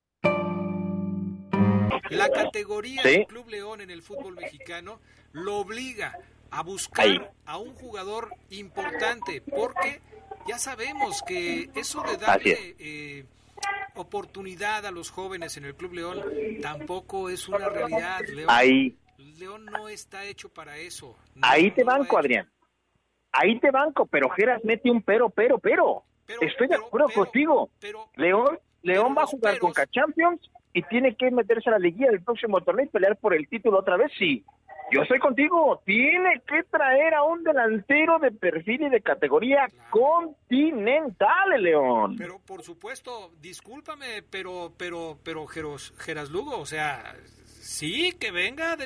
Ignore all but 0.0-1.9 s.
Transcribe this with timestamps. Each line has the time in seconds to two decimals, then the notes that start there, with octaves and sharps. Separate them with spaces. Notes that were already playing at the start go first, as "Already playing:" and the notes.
0.24 G2 F3 D5
1.53 G#2 G3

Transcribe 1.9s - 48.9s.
La categoría del Club León en el fútbol mexicano lo obliga a buscar a un jugador importante, porque ya sabemos que eso de darle eh, oportunidad a los jóvenes en el Club León tampoco es una realidad. León, Ahí. León no está hecho para eso. Ahí te banco, Adrián. Ahí te banco, pero Geras mete un pero, pero, pero. Estoy de acuerdo contigo. León, León va a jugar con K-Champions y tiene que meterse a la liguilla del próximo torneo y pelear por el título otra vez, sí. Yo estoy contigo, tiene que traer a un delantero de perfil y de categoría continental, León. Pero por supuesto, discúlpame, pero pero pero Geras Lugo, o sea, sí, que venga de